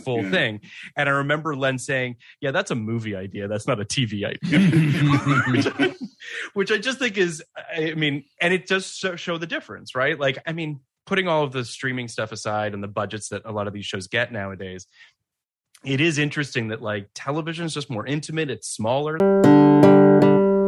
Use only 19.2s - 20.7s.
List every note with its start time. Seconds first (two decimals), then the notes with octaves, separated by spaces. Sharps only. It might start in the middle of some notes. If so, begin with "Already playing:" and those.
Already playing: G3
19.44 D3
19.83 G3
20.22 G3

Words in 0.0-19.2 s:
full yeah. thing. And I remember Len saying, Yeah, that's a movie idea. That's not a TV idea. which, which I just think is, I mean, and it does show the difference, right? Like, I mean, putting all of the streaming stuff aside and the budgets that a lot of these shows get nowadays, it is interesting that like television is just more intimate. It's smaller.